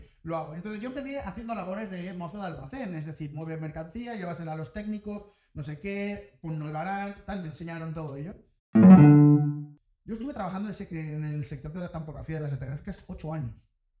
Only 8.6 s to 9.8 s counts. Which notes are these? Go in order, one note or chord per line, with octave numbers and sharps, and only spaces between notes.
A2
F#2
F#3
D3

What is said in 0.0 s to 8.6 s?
lo hago. Entonces yo empecé haciendo labores de mozo de almacén, es decir, mueves mercancía, llevasela a los técnicos, no sé qué, un albarán, tal, me enseñaron todo ello.